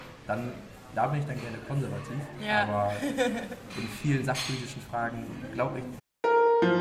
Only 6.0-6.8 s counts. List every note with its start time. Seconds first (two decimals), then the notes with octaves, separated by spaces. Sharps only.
6.24 A#4
6.62 F3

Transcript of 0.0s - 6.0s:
dann da bin ich dann gerne konservativ. Ja. Aber in vielen sachpolitischen Fragen, glaube ich,